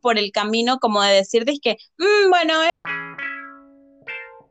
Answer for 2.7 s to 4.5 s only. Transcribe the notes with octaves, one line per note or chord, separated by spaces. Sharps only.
E3 C#4 G#4
C#4 E4
A#4 C5 A5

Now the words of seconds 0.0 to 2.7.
por el camino como de decir, que, mm, bueno,